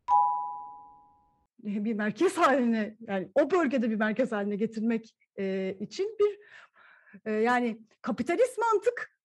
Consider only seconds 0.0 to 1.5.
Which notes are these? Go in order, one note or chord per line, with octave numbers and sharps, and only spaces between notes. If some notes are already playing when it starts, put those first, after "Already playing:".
G#5 B5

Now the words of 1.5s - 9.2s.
bir merkez haline yani o bölgede bir merkez haline getirmek e, için bir e, yani kapitalist mantık